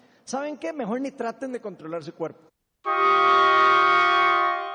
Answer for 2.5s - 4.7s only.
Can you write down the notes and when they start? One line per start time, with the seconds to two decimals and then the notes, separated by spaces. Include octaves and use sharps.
2.87 F4 G4 D#5 F5 C#6 D#6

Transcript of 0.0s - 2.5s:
¿saben qué? Mejor ni traten de controlar su cuerpo.